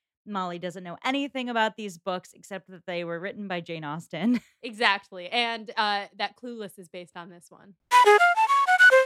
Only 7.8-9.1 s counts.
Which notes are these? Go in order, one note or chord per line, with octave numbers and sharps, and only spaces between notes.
B5
G#4
F5
A5
C#6
F#5
F#6
C5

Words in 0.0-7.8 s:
Molly doesn't know anything about these books except that they were written by Jane Austen. Exactly. And uh, that Clueless is based on this one.